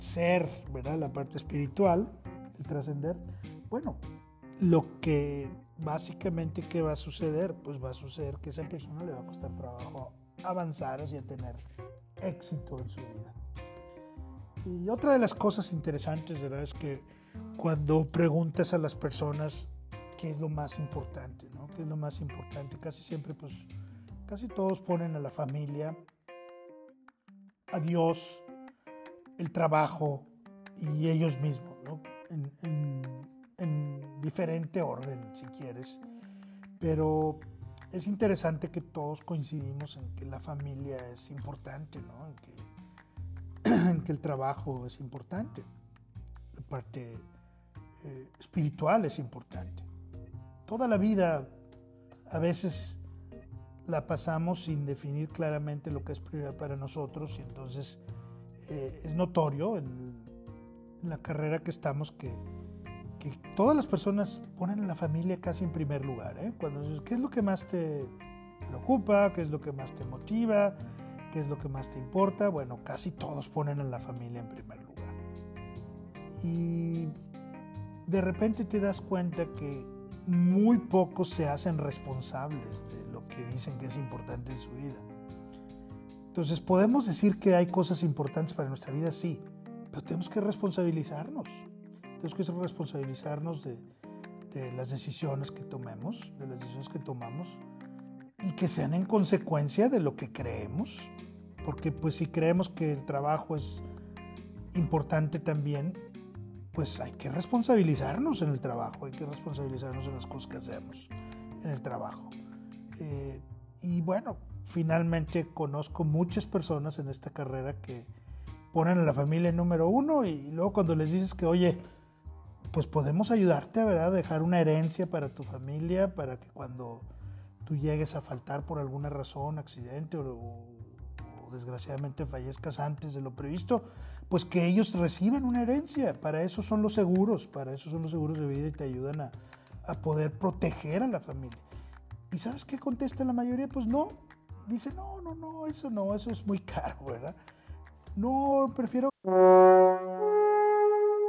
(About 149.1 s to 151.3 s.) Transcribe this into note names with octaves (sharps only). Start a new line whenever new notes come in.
F#3
G#4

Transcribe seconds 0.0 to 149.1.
ser, ¿verdad? La parte espiritual, el trascender. Bueno, lo que básicamente que va a suceder, pues va a suceder que esa persona le va a costar trabajo avanzar hacia tener éxito en su vida. Y otra de las cosas interesantes, ¿verdad? Es que cuando preguntas a las personas qué es lo más importante, ¿no? ¿Qué es lo más importante? Casi siempre, pues, casi todos ponen a la familia, a Dios, el trabajo y ellos mismos, ¿no? En, diferente orden, si quieres. Pero es interesante que todos coincidimos en que la familia es importante, ¿no? En que, el trabajo es importante. La parte eh, espiritual es importante. Toda la vida a veces la pasamos sin definir claramente lo que es prioridad para nosotros y entonces eh, es notorio en, la carrera que estamos que, que, todas las personas ponen a la familia casi en primer lugar. ¿eh? Cuando ¿qué es lo que más te preocupa? ¿Qué es lo que más te motiva? ¿Qué es lo que más te importa? Bueno, casi todos ponen a la familia en primer lugar. Y de repente te das cuenta que muy pocos se hacen responsables de lo que dicen que es importante en su vida. Entonces podemos decir que hay cosas importantes para nuestra vida, sí, pero tenemos que responsabilizarnos. Tenemos que responsabilizarnos de, las decisiones que tomemos, de las decisiones que tomamos y que sean en consecuencia de lo que creemos. Porque pues si creemos que el trabajo es importante también, pues hay que responsabilizarnos en el trabajo, hay que responsabilizarnos en las cosas que hacemos en el trabajo. Eh, y bueno, finalmente conozco muchas personas en esta carrera que ponen a la familia en número uno y luego cuando les dices que, oye, pues podemos ayudarte a dejar una herencia para tu familia, para que cuando tú llegues a faltar por alguna razón, accidente o, desgraciadamente fallezcas antes de lo previsto, pues que ellos reciban una herencia. Para eso son los seguros, para eso son los seguros de vida y te ayudan a, a poder proteger a la familia. ¿Y sabes qué contesta la mayoría? Pues no. Dice, no, no, no, eso no, eso es muy caro, ¿verdad? No, prefiero